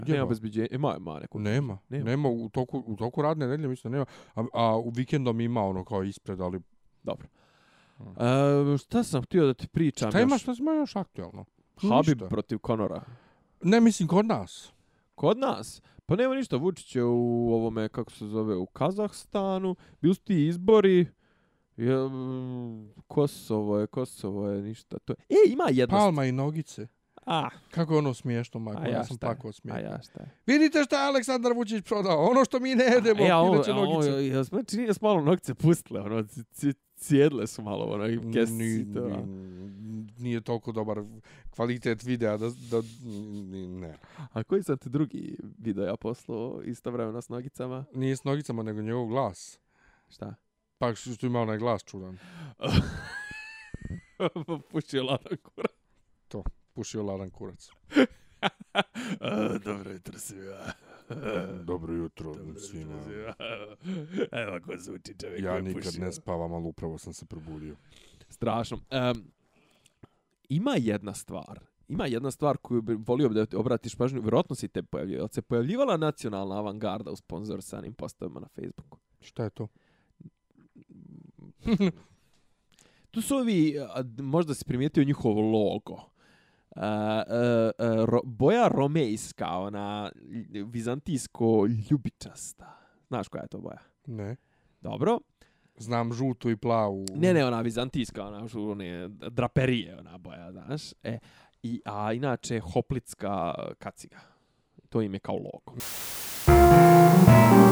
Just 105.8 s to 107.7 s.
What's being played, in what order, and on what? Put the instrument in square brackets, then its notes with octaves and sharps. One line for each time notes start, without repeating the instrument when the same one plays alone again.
[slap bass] C#2 [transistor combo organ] F4
[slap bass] C#3 E3
[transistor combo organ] F#3
[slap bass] A#2 G#3 [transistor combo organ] E5
[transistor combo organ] G3 C#4 G4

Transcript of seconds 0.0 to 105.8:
nema bezbeđenja. Ima, ima neko. Nema. Nema. nema u, toku, u toku radne nedelje, mislim, nema. A, a u vikendom ima ono kao ispred, ali... Dobro. Hmm. Uh, šta sam htio da ti pričam? Šta imaš, šta smo još aktualno? Habib ništa. protiv Konora. Ne, mislim, kod nas. Kod nas? Pa nema ništa. Vučić je u ovome, kako se zove, u Kazahstanu. Bili su ti izbori. Je, Kosovo je, Kosovo je, ništa. To je. E, ima jedna... Palma i nogice. A. Kako ono smiješno, Marko? Ja, ja sam plakao smiješno. A ja šta je? Vidite šta je Aleksandar Vučić prodao? Ono što mi ne jedemo, ja, ovo, nogice. Ovo, ja, ja, čini da malo nogice pustile, ono, cijedle su malo, ono, i kesici. to, nije toliko dobar kvalitet videa da, da ne. A koji sam ti drugi video ja poslao isto vremena s nogicama? Nije s nogicama, nego njegov glas. Šta? Pa što ima onaj glas čudan. pušio ladan kurac. To, pušio ladan kurac. Dobro jutro svima. Dobro jutro svima. Evo ko zvuči čovjek. Ja nikad pušio. ne spavam, ali upravo sam se probudio. Strašno. Um, ima jedna stvar. Ima jedna stvar koju bi volio da obratiš pažnju. Vjerojatno si te pojavljio. se pojavljivala nacionalna avangarda u sponzorsanim postavima na Facebooku? Šta je to? Tu su ovi, možda si primijetio njihov logo. Uh, uh, uh, boja romejska, ona vizantijsko ljubičasta. Znaš koja je to boja? Ne. Dobro. Znam žutu i plavu. Ne, ne, ona vizantijska, ona one draperije, ona boja, znaš. E, i, a inače, hoplitska kaciga to im je kao logo.